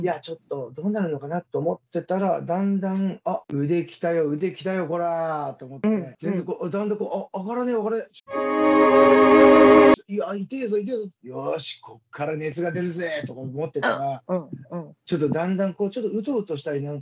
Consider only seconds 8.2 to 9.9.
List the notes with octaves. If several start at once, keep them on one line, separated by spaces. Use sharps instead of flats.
C4 D#4 G#4 C#5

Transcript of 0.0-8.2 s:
いやちょっとどうなるのかなと思ってたらだんだんあ腕きたよ腕きたよこらーと思って、うん。全然こうだんだんこうあ上がらねえ上がらね